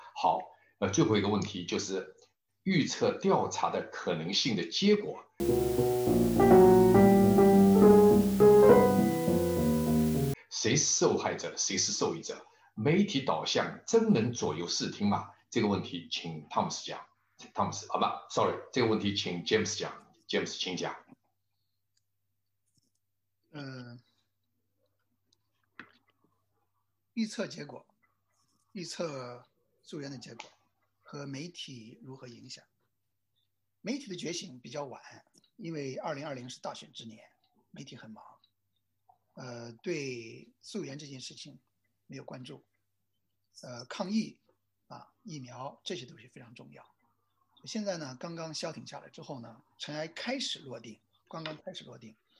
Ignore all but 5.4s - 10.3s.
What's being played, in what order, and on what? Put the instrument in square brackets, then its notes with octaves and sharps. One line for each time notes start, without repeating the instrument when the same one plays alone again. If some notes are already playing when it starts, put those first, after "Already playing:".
Already playing: [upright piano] C#2
B2
B2
A#1
A#1 G4
F#3 F#4
A#2
A1 G3 G4
A1
G3 G4
G2
A4
C2 G#3 G#4
C2
C3 G#3 G#4
C5
G1 B3 B4
E3
F2
D#2
D#2
C#3